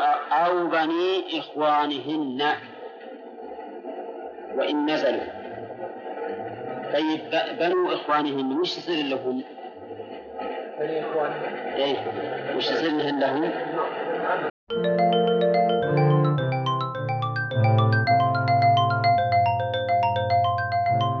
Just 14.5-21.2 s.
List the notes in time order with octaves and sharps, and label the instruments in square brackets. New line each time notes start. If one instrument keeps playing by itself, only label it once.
[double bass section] F3 A3 [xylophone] A#4
[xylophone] D5
F5
A#4
A#4
D5
F5
A#4
[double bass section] D3 F3 [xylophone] C5
[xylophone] G5
C6
E6
[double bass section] C3 E3 [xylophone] C5
[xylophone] G5
C6
E6
[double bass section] A#2 D3 [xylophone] C5
[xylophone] G5
D6
G6
[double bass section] A2 C3 [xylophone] C5
[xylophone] G5
D6
G6
[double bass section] A2 C3 [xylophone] F5
[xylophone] C6
F6
F5
F5
C6
F6
F5
[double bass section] G2 A#2 [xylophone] C5
[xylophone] F5
A#5
C5
C5
F5
A#5
C5
F5
C6
G6
F5
[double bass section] A2 C3 [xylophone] F5
[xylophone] C6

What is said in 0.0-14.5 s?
أو بني إخوانهن. وإن نزلوا. طيب بنو إخوانهن وش يصير لهم؟ بني إخوانهن. إيه. وش يصير لهم؟